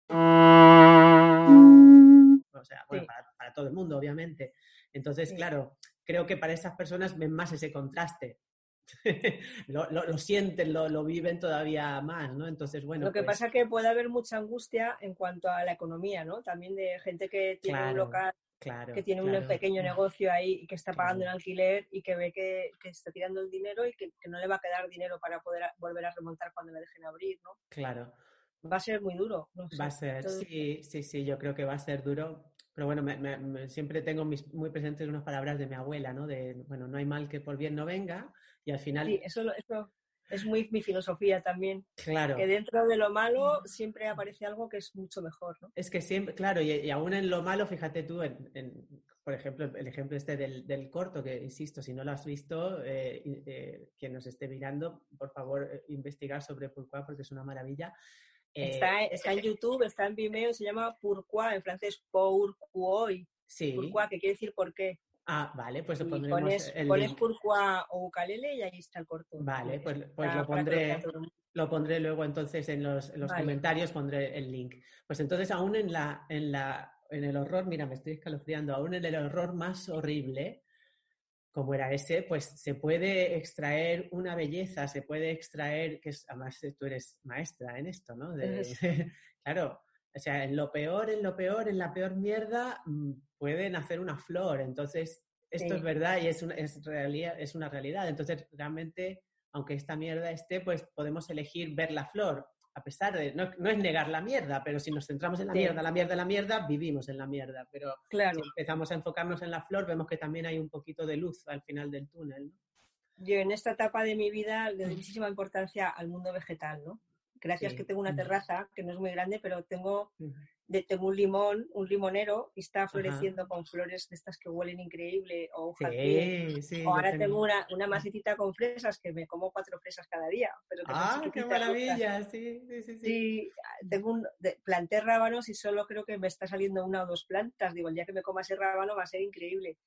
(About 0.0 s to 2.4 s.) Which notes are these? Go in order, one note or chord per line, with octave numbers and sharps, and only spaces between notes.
E3
C#4